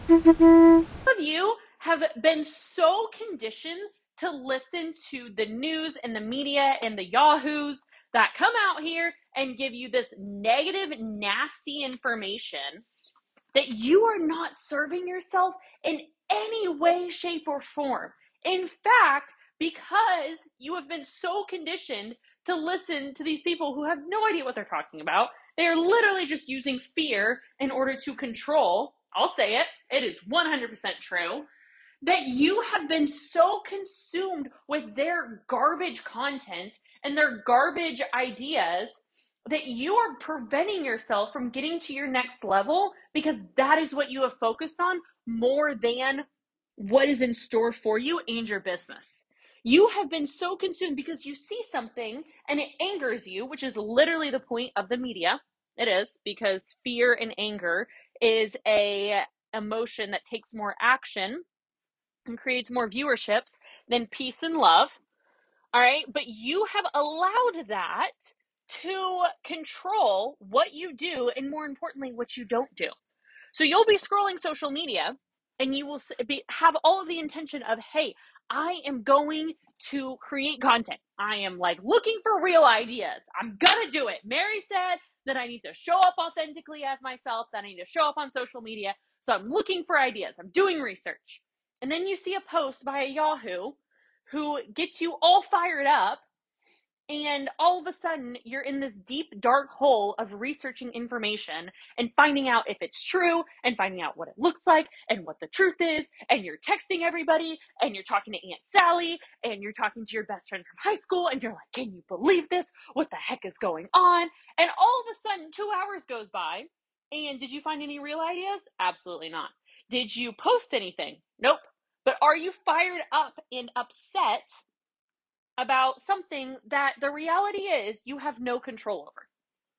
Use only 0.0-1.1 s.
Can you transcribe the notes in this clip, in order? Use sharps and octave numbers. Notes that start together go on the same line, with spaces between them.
E4
E4
E4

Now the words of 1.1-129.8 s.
of you have been so conditioned to listen to the news and the media and the yahoos that come out here and give you this negative, nasty information that you are not serving yourself in any way, shape, or form. In fact, because you have been so conditioned to listen to these people who have no idea what they're talking about, they are literally just using fear in order to control. I'll say it, it is 100% true that you have been so consumed with their garbage content and their garbage ideas that you are preventing yourself from getting to your next level because that is what you have focused on more than what is in store for you and your business. You have been so consumed because you see something and it angers you, which is literally the point of the media. It is because fear and anger is a emotion that takes more action and creates more viewerships than peace and love. All right. But you have allowed that to control what you do and more importantly, what you don't do. So you'll be scrolling social media and you will be, have all of the intention of, hey, I am going to create content. I am like looking for real ideas. I'm to do it. Mary said that I need to show up authentically as myself, that I need to show up on social media. So I'm looking for ideas. I'm doing research. And then you see a post by a Yahoo who gets you all fired up. And all of a sudden, you're in this deep, dark hole of researching information and finding out if it's true and finding out what it looks like and what the truth is. And you're texting everybody and you're talking to Aunt Sally and you're talking to your best friend from high school and you're like, can you believe this? What the heck is going on? And all of a sudden, two hours goes by. And did you find any real ideas? Absolutely not. Did you post anything? Nope. But are you fired up and upset about something that the reality is you have no control over?